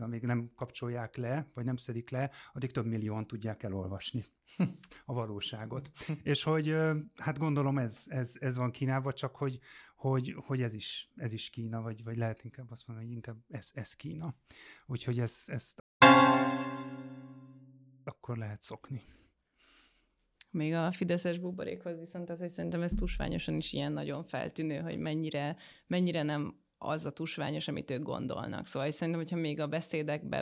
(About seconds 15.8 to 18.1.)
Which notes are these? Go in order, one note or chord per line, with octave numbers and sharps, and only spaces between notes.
C3 C#4 C5 F5 A5